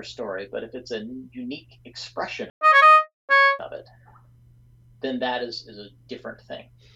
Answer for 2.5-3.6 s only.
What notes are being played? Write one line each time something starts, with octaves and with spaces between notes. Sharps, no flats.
D#5
C#5
D#5
C#5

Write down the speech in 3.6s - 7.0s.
of it, then that is, is a different thing